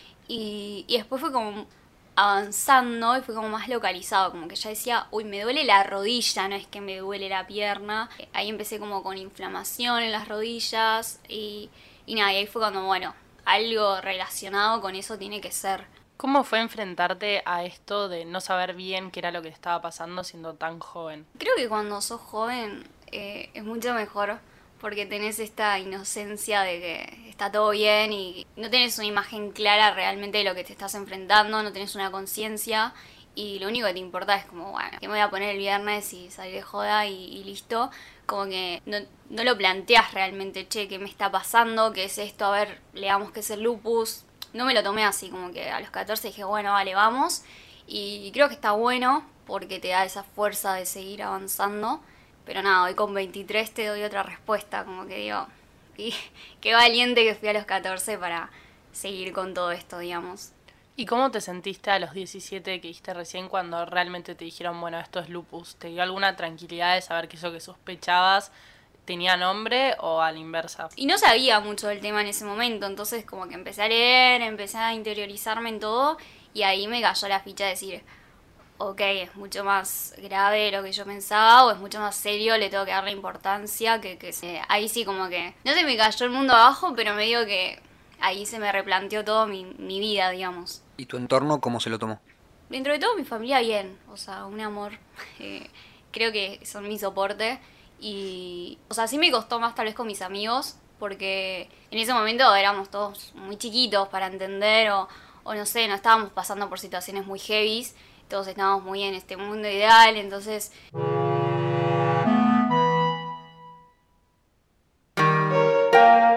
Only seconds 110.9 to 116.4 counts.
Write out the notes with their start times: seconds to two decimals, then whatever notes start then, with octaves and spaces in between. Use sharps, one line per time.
110.94 A#2 C#3 E3
112.25 A3 B3
112.70 E3 B5
115.17 D#3 G3
115.51 A#4 C#5
115.93 A#3 A#4 F5 G5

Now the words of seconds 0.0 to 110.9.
Y, y después fue como avanzando y fue como más localizado, como que ya decía, uy, me duele la rodilla, no es que me duele la pierna. Ahí empecé como con inflamación en las rodillas y, y nada, y ahí fue cuando, bueno, algo relacionado con eso tiene que ser. ¿Cómo fue enfrentarte a esto de no saber bien qué era lo que estaba pasando siendo tan joven? Creo que cuando sos joven eh, es mucho mejor porque tenés esta inocencia de que está todo bien y no tenés una imagen clara realmente de lo que te estás enfrentando, no tenés una conciencia y lo único que te importa es como, bueno, que me voy a poner el viernes y salir de joda y, listo. Como que no, no, lo planteas realmente, che, ¿qué me está pasando? ¿Qué es esto? A ver, leamos qué es el lupus. No me lo tomé así, como que a los 14 dije, bueno, vale, vamos. Y creo que está bueno porque te da esa fuerza de seguir avanzando. Pero nada, hoy con 23 te doy otra respuesta, como que digo, y qué valiente que fui a los 14 para seguir con todo esto, digamos. ¿Y cómo te sentiste a los 17 que dijiste recién cuando realmente te dijeron, bueno, esto es lupus? ¿Te dio alguna tranquilidad de saber que eso que sospechabas tenía nombre o a la inversa? Y no sabía mucho del tema en ese momento, entonces como que empecé a leer, empecé a interiorizarme en todo y ahí me cayó la ficha de decir, ok, es mucho más grave de lo que yo pensaba o es mucho más serio, le tengo que dar la importancia que, que eh, ahí sí como que no se me cayó el mundo abajo, pero me digo que ahí se me replanteó todo mi, mi vida, digamos. ¿Y tu entorno cómo se lo tomó? Dentro de todo mi familia bien, o sea, un amor, eh, creo que son mi soporte y, o sea, sí me costó más tal vez con mis amigos porque en ese momento éramos todos muy chiquitos para entender o, o no sé, no estábamos pasando por situaciones muy heavies todos estábamos muy en este mundo ideal, entonces